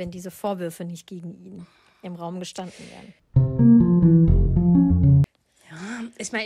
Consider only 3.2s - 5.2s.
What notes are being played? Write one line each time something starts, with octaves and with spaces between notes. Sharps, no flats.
C3
A#3
F3
E3
F1
F3
C#4
F2
C#3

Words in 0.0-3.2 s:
wenn diese Vorwürfe nicht gegen ihn im Raum gestanden